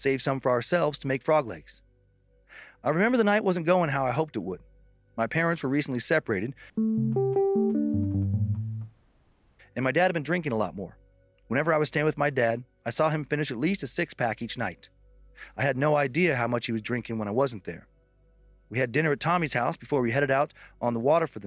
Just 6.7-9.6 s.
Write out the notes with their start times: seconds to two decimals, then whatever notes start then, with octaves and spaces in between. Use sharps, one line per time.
6.77 A3
6.97 C3
7.16 G4
7.36 G4
7.56 A3
7.75 D4
7.94 G2
8.14 G2
8.34 A2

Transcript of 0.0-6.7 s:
save some for ourselves to make frog legs. I remember the night wasn't going how I hoped it would. My parents were recently separated,